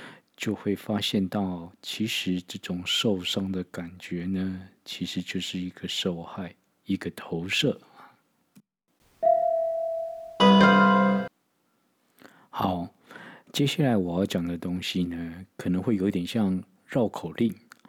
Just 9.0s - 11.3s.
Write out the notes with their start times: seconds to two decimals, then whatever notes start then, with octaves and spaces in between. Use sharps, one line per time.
9.23 E5 F5
10.40 C2 B4 D#6 F#7
10.61 C5 F5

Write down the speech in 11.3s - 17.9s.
好。接下来我要讲的东西呢，可能会有点像绕口令，